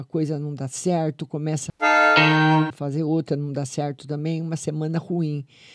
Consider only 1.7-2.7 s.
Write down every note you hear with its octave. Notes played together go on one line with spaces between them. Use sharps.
D#4 A4 F5
D#3 G5